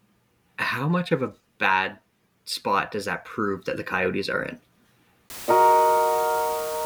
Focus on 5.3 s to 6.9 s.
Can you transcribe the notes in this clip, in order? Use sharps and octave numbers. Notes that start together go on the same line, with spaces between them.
F#4 A#4 D#5 F#5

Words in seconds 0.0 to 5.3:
how much of a bad spot does that prove that the Coyotes are in?